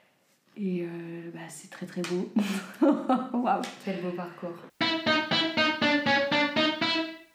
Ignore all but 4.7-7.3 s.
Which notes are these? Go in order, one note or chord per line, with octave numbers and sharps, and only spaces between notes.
E4
D#4
E4
D#4
D4
C#4
D4
D#4
E4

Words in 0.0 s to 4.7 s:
Et euh, bah, c'est très très beau. Waouh. Quel beau parcours.